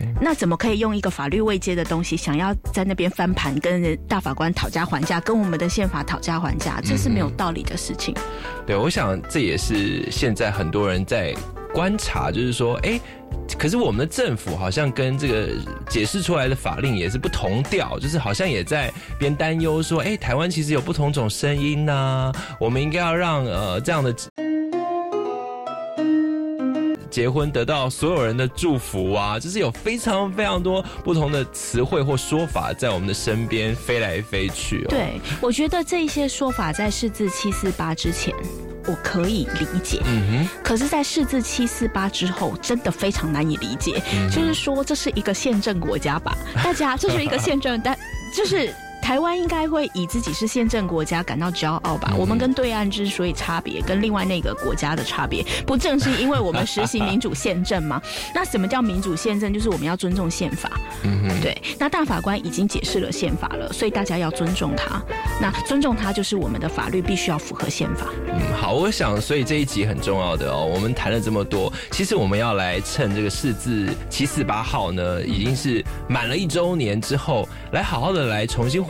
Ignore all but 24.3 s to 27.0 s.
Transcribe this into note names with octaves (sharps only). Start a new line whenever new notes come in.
D#4
F4
G#4
B3
E5
D#4
C4
D#4